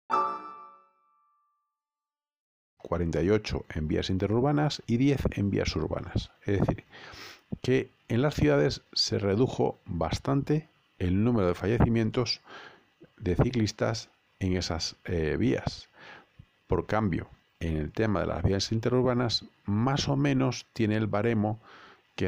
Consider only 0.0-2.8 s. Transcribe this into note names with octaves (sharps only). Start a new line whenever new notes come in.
A5 D6 E6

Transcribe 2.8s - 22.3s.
48 en vías interurbanas y 10 en vías urbanas. Es decir, que en las ciudades se redujo bastante el número de fallecimientos de ciclistas en esas eh, vías. Por cambio, en el tema de las vías interurbanas, más o menos tiene el baremo que